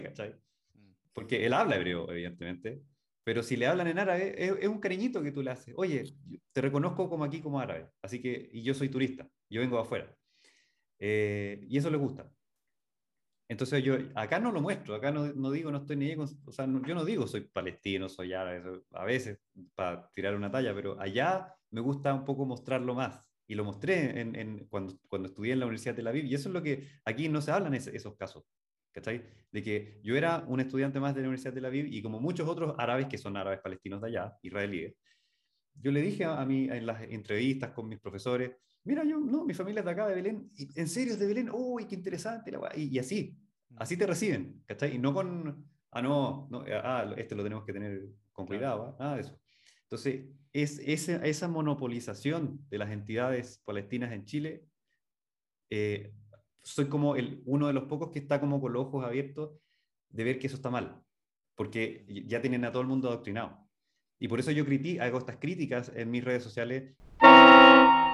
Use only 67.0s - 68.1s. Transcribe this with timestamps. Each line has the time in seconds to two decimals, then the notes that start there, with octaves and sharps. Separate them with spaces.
67.22 E3 C4 C#4 A#5